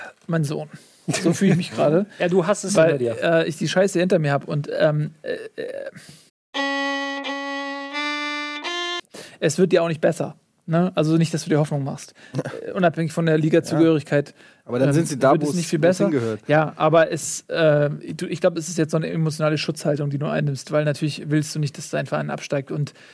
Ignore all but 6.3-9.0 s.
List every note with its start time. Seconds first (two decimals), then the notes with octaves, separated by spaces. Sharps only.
6.54 C#4
7.24 C#4
7.93 D4
8.63 F4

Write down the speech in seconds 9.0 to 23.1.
es wird dir auch nicht besser. Ne? Also nicht, dass du dir Hoffnung machst. Äh, unabhängig von der Liga-Zugehörigkeit. Aber dann ähm, sind sie da, wo es nicht viel besser. hingehört. Ja, aber es, äh, ich glaube, es ist jetzt so eine emotionale Schutzhaltung, die du einnimmst, weil natürlich willst du nicht, dass dein Verein absteigt und